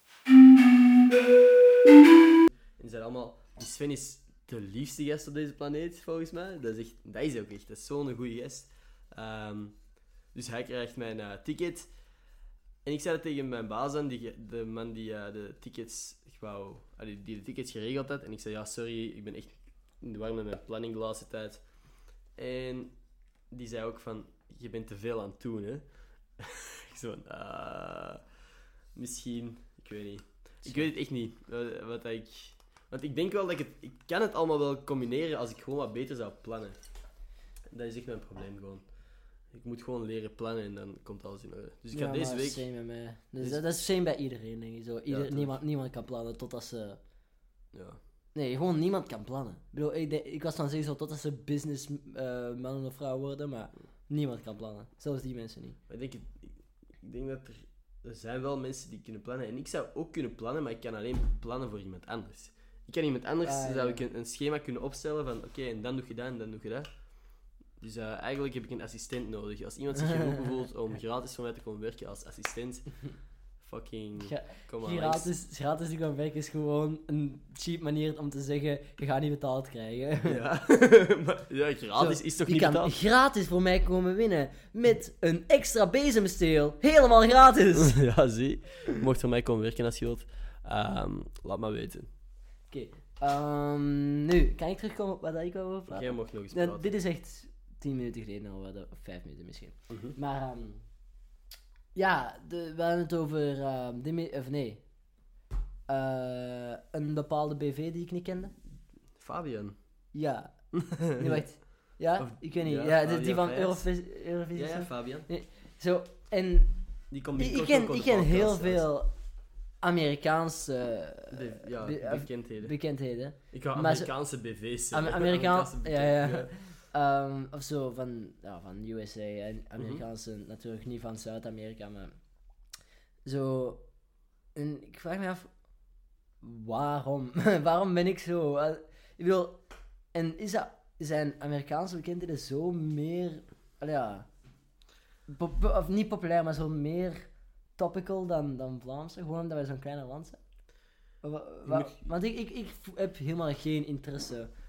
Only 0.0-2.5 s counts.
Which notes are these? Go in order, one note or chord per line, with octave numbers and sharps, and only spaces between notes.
C4
B3
B4
D4
E4